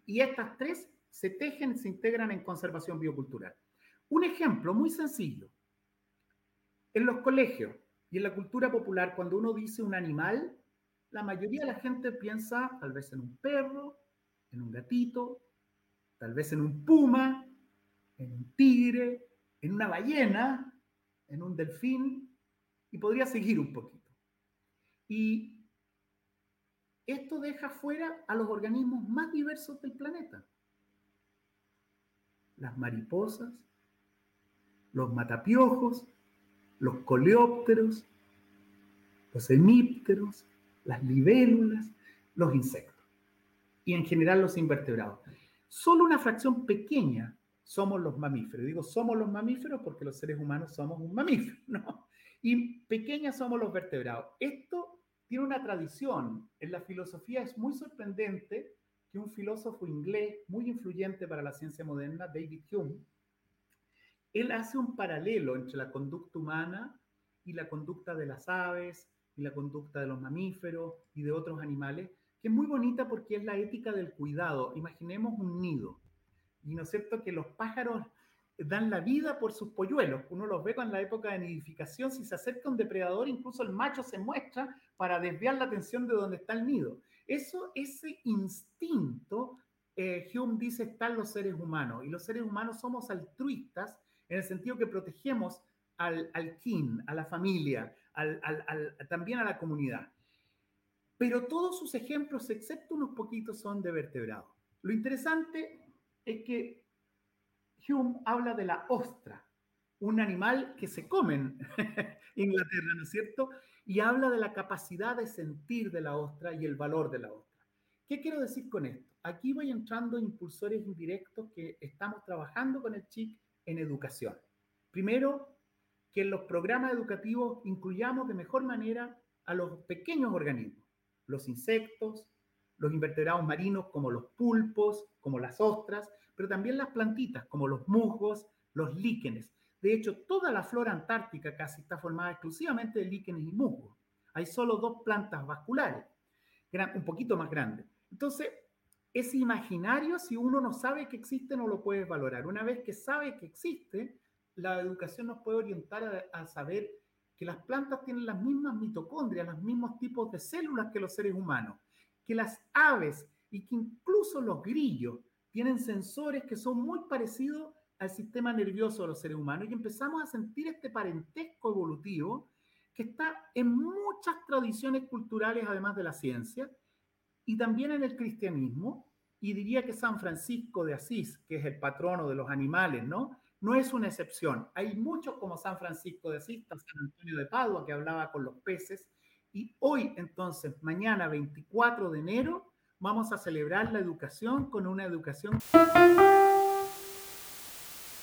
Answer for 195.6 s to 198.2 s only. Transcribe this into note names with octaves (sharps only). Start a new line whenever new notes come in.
E4
F4
G4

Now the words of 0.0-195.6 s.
Y estas tres se tejen, se integran en conservación biocultural. Un ejemplo muy sencillo. En los colegios, y en la cultura popular, cuando uno dice un animal, la mayoría de la gente piensa tal vez en un perro, en un gatito, tal vez en un puma, en un tigre, en una ballena, en un delfín, y podría seguir un poquito. Y esto deja fuera a los organismos más diversos del planeta. Las mariposas, los matapiojos, los coleópteros, los hemípteros, las libélulas, los insectos y en general los invertebrados. Solo una fracción pequeña somos los mamíferos. Digo somos los mamíferos porque los seres humanos somos un mamífero. Y pequeñas somos los vertebrados. Esto tiene una tradición. En la filosofía es muy sorprendente que un filósofo inglés muy influyente para la ciencia moderna, David Hume, él hace un paralelo entre la conducta humana y la conducta de las aves y la conducta de los mamíferos y de otros animales, que es muy bonita porque es la ética del cuidado. Imaginemos un nido. Y no es cierto que los pájaros dan la vida por sus polluelos. Uno los ve con la época de nidificación. Si se acerca un depredador, incluso el macho se muestra para desviar la atención de donde está el nido. Eso, ese instinto, eh, Hume dice, están los seres humanos. Y los seres humanos somos altruistas en el sentido que protegemos al, al kin, a la familia, también a la comunidad. Pero todos sus ejemplos, excepto unos poquitos, son de vertebrados. Lo interesante es que Hume habla de la ostra, un animal que se come en Inglaterra, ¿no es cierto? Y habla de la capacidad de sentir de la ostra y el valor de la ostra. ¿Qué quiero decir con esto? Aquí voy entrando impulsores indirectos que estamos trabajando con el CHIC en educación. Primero, que en los programas educativos incluyamos de mejor manera a los pequeños organismos, los insectos, los invertebrados marinos como los pulpos, como las ostras, pero también las plantitas como los musgos, los líquenes. De hecho, toda la flora antártica casi está formada exclusivamente de líquenes y musgos. Hay solo dos plantas vasculares, un poquito más grandes. Entonces, ese imaginario, si uno no sabe que existe, no lo puedes valorar. Una vez que sabe que existe, la educación nos puede orientar a, a saber que las plantas tienen las mismas mitocondrias, los mismos tipos de células que los seres humanos, que las aves y que incluso los grillos tienen sensores que son muy parecidos al sistema nervioso de los seres humanos y empezamos a sentir este parentesco evolutivo que está en muchas tradiciones culturales, además de la ciencia, y también en el cristianismo, y diría que San Francisco de Asís, que es el patrono de los animales, ¿no? No es una excepción. Hay muchos como San Francisco de Asís, San Antonio de Padua, que hablaba con los peces, y hoy, entonces, mañana 24 de enero, vamos a celebrar la educación con una educación